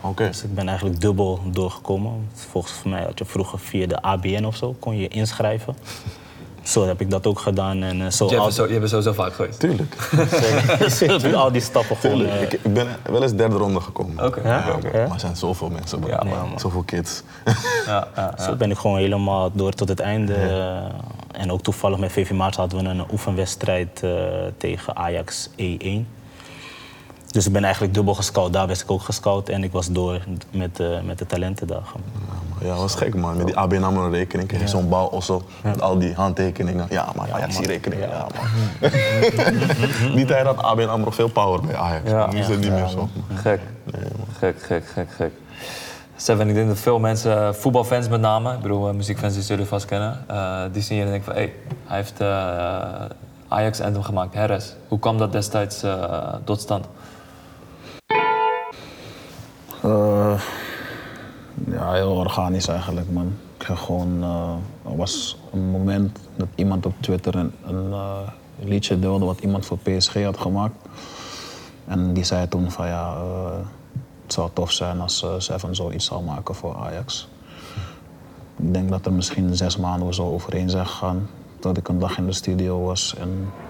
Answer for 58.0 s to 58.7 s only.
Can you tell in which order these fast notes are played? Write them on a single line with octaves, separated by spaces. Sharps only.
A4 B4 F5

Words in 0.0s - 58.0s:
Oké. Dus ik ben eigenlijk dubbel doorgekomen. Volgens mij had je vroeger via de ABN of zo, kon je inschrijven. Zo heb ik dat ook gedaan. En eh, zo Je al, bent, zo, je bent sowieso vaak geweest. Tuurlijk. zo heb ik al die stappen gewoon... Eh, Ik, ik ben wel eens derde ronde gekomen. Oké. Ja? Maar er zijn zoveel mensen. Ja, man. Zoveel kids. Ja, ja, Zo ben ik gewoon helemaal door tot het einde. eh, En ook toevallig met VV Maart hadden we een oefenwedstrijd eh, tegen Ajax E1. Dus ik ben eigenlijk dubbel gescout. Daar werd ik ook gescout en ik was door met, eh, met de talentendagen. Ja, dat was gek, man. Met die ABN AMRO rekening kreeg je zo'n bal osso met al die handtekeningen. Ja, maar Ajax die rekening. Ja, man. die tijd had ABN AMRO veel power bij Ajax. Ja. Nu is het niet meer zo. Gek. Gek, gek, gek, gek. Seven, ik denk dat veel mensen, eh, voetbalfans met name, ik bedoel eh, muziekfans die jullie vast kennen, eh, die zien je en denken van, hé, hey, hij heeft eh, Ajax Anthem gemaakt, Harris. Hoe kwam dat destijds eh, tot stand?